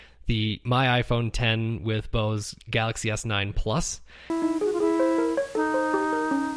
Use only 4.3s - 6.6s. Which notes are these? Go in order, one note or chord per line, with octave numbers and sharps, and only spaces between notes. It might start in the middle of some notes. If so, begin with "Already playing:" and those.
Already playing: E4
D#4
F#4 G#4
F4
E4 G#4
C5
A#4
C#5
D#4 A4
C5
G4
A#4
C#4